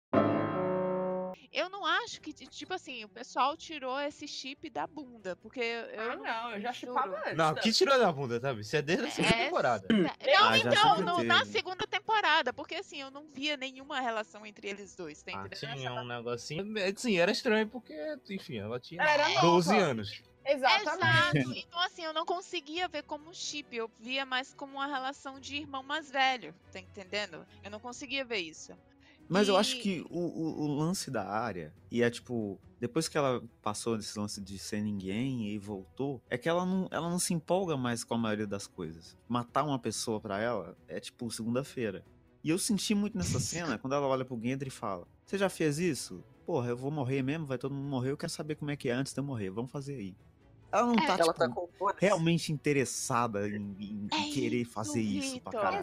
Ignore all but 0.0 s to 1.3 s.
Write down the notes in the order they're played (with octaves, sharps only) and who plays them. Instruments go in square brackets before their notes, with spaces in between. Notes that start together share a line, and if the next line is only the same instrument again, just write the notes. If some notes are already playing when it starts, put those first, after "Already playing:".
[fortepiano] G#1 D4 E5 [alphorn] A2
[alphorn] F#3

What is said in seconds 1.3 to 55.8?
eu não acho que, tipo assim, o pessoal tirou esse chip da bunda. Porque eu. ah, não, eu já juro. chipava antes. Não, que tirou da bunda, sabe? Isso é desde a segunda É, temporada. Não, Ah, então, no- na segunda temporada, porque assim, eu não via nenhuma relação entre eles dois, tá Ah, tinha um negocinho. é, Sim, era estranho porque, enfim, ela tinha era nova. 12 anos. Exatamente. Exato. Então, assim, eu não conseguia ver como um chip. Eu via mais como uma relação de irmão mais velho. Tá entendendo? Eu não conseguia ver isso. Mas eu E- acho que o, o, o lance da área, e é tipo, depois que ela passou desse lance de ser ninguém e voltou, é que ela não, ela não se empolga mais com a maioria das coisas. Matar uma pessoa pra ela é tipo segunda-feira. E eu senti muito nessa cena quando ela olha pro Gendry e fala: Você já fez isso? Porra, eu vou morrer mesmo, vai todo mundo morrer, eu quero saber como é que é antes de eu morrer, vamos fazer aí. Ela não É, tá, Ela tipo, tá com foda-se. realmente interessada em, em- É querer isso, fazer isso pra caralho.